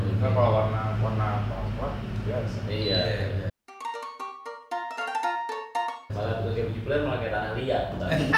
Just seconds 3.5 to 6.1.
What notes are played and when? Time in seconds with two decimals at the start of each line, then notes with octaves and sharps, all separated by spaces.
3.68 G4
3.80 C#6
3.85 A#5
3.94 A#4 D5
4.02 C#6
4.19 G4 C#6
4.46 A#4 D5
4.71 F4 A#5
4.91 E5
4.97 A4 C#5 F5
5.07 G5
5.15 A5
5.23 F4 A#5
5.49 A4 C#5
5.75 F4 A#5
5.88 C#6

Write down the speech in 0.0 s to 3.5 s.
Nah, kalau warna warna apa biasa. Iya, Iya, iya.